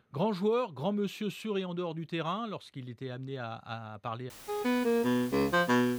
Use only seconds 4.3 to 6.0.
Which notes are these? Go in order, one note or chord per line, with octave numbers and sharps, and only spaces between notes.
G#4
B3
A#3
B2
C#2
F3
B2